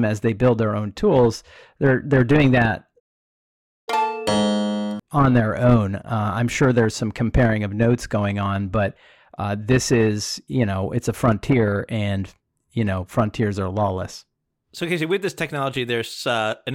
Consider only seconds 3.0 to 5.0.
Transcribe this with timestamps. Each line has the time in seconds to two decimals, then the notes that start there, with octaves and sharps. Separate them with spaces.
3.89 A#3 A4 A5
4.27 G#2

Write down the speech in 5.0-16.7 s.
on their own. Uh, I'm sure there's some comparing of notes going on, but uh, this is, you know, it's a frontier, and you know, frontiers are lawless. So, Casey, with this technology, there's uh, an